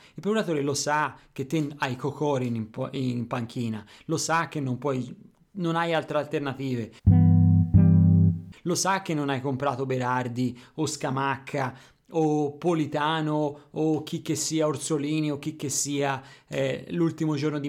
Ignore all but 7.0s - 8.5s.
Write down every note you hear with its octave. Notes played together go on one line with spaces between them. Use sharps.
G2 E3 B3
G2 E3 G3 B3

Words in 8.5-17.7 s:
Lo sa che non hai comprato Berardi o Scamacca o Politano o chi che sia Orsolini o chi che sia eh, l'ultimo giorno di